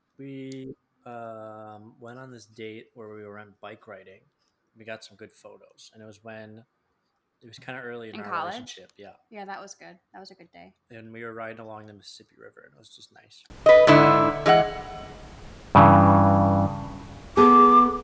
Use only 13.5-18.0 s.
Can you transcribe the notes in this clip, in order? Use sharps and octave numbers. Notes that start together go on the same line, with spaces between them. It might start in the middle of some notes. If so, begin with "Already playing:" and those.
B4 D#5
G#2 D3 E4
E3 G#3 E5 F#5
G2 C#3 E3
B3 G#4 A4 D6